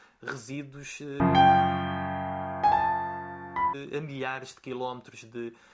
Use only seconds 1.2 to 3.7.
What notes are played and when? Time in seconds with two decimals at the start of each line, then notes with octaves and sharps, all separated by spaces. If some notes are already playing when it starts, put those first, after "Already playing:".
Already playing: F#2 C#3 F3
1.35 G5
2.64 G#5
2.72 A5
3.56 B5